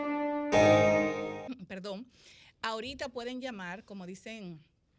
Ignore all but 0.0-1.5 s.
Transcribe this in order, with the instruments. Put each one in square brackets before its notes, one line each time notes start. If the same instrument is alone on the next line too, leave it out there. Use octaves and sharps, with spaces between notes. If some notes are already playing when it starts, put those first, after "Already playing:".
Already playing: [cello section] D4
[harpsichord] G#2 D#3 G#3 [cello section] D#4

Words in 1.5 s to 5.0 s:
perdón, ahorita pueden llamar, como dicen